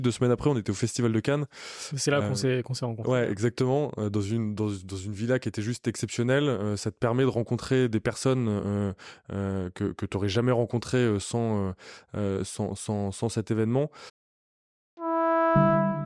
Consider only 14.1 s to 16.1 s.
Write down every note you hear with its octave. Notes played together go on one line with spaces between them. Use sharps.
E4
D3 G3